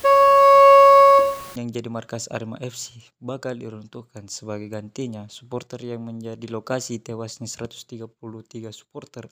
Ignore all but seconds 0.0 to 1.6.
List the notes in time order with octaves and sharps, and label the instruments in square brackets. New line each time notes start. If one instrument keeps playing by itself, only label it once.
[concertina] C#5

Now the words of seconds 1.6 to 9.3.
yang jadi markas Arema FC bakal diruntuhkan sebagai gantinya supporter yang menjadi lokasi tewasnya 133 supporter